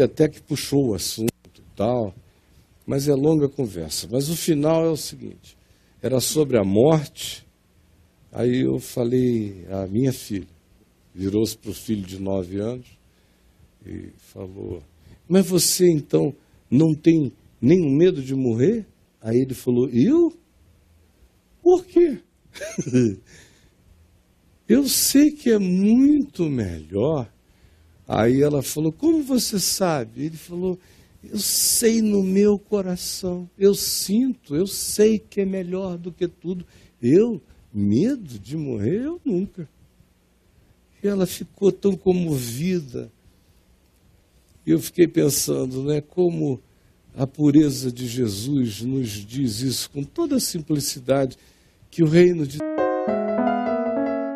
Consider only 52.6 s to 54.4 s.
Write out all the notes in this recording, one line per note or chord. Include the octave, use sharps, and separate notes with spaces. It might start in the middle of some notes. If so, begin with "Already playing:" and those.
Already playing: D#4
F#4 C5
G#3 E5
E5
B3
F5
A#3 E5
E5
C#4
E5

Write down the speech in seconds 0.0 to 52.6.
até que puxou o assunto e tal, mas é longa a conversa. Mas o final é o seguinte, era sobre a morte, aí eu falei, a minha filha, virou-se para o filho de nove anos e falou, mas você então não tem nenhum medo de morrer? Aí ele falou: Eu? Por quê? eu sei que é muito melhor. Aí ela falou: Como você sabe? Ele falou: Eu sei no meu coração, eu sinto, eu sei que é melhor do que tudo. Eu, medo de morrer, eu nunca. E ela ficou tão comovida. Eu fiquei pensando, né, como a pureza de Jesus nos diz isso com toda a simplicidade, que o reino de